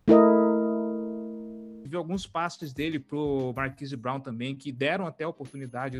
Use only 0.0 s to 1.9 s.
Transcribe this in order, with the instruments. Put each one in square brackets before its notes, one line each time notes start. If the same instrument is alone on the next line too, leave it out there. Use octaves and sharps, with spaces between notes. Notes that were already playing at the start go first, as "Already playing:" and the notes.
[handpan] A3 E4 A#4 D#5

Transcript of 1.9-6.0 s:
viu alguns passes dele pro Marquise Brown também, que deram até a oportunidade